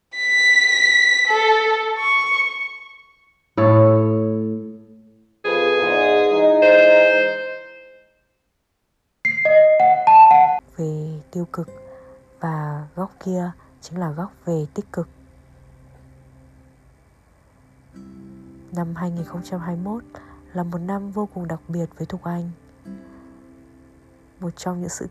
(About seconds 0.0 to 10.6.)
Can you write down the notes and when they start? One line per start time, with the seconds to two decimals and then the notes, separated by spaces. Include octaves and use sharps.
0.17 B6
1.27 A4
1.99 C#6
3.57 A2 A4 C#5
5.45 F2 G#4 B4
5.78 E2 G#2
6.31 E3 G#3 D#4
6.62 C5
9.25 C7
9.45 D#5
9.80 F#5
10.07 A5
10.31 F#5